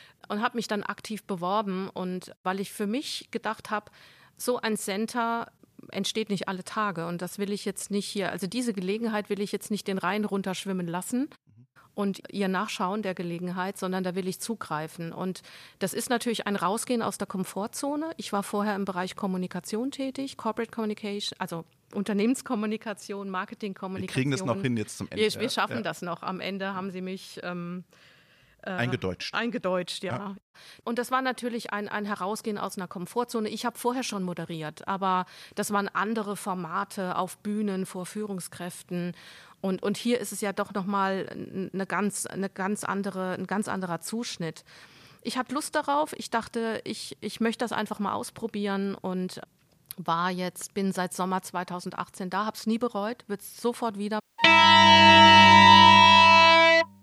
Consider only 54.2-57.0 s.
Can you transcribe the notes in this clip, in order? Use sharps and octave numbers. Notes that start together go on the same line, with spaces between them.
G2 E4 A#5